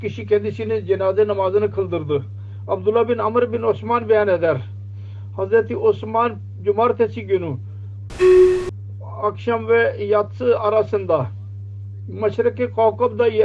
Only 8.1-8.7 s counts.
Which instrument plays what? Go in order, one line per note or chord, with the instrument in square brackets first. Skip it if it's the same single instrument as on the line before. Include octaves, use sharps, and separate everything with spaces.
[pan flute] F#4